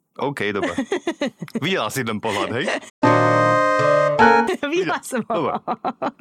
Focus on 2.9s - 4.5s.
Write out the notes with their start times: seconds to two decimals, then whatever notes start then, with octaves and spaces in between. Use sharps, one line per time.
3.03 A#2 D#3 F#3 D4 C5 D#5
3.79 D3
4.19 A#3 C#4 A4 A#4 G#5 F#6